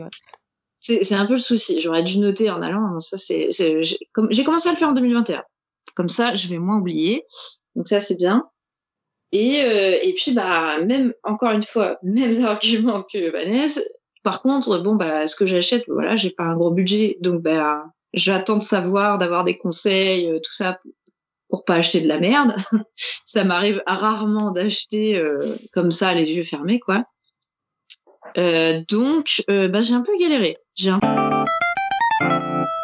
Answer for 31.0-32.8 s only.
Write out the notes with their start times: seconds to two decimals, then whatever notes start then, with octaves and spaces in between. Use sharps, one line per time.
31.03 D3 A3 C4
31.17 G4
31.31 G4
31.47 E5
31.61 F5
31.77 G5
31.91 G5
32.01 A#5
32.11 A5
32.20 D3 F3 C4 F5
32.30 E5
32.40 E5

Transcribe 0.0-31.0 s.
ouais. C'est un peu le souci. J'aurais dû noter en allant. bon, Ça c'est j'ai commencé à le faire en 2021. Comme ça, je vais moins oublier. Donc ça c'est bien. Et euh, et puis bah même encore une fois mêmes arguments que Vanessa. Par contre bon bah ce que j'achète voilà j'ai pas un gros budget donc bah j'attends de savoir d'avoir des conseils euh, tout ça pour, pour pas acheter de la merde. ça m'arrive rarement d'acheter euh, comme ça les yeux fermés quoi. Euh, donc, euh, bah, j'ai un peu galéré. J'ai un